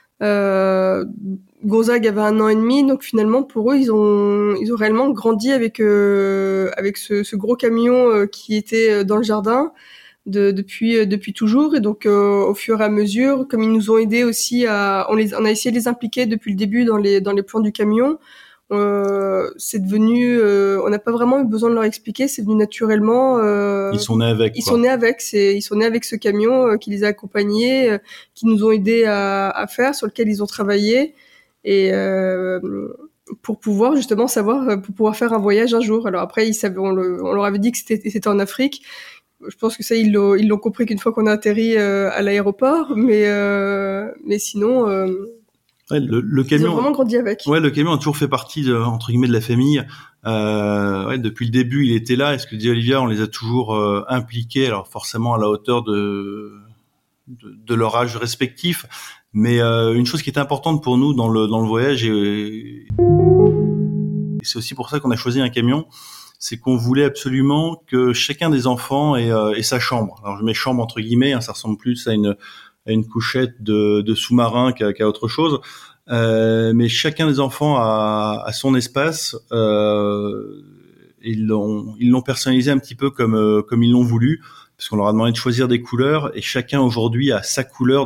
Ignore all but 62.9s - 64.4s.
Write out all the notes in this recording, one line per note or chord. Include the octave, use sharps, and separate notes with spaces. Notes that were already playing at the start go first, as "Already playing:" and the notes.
Already playing: C#2 G#2
F4
D#3
F#4
G#3 G#4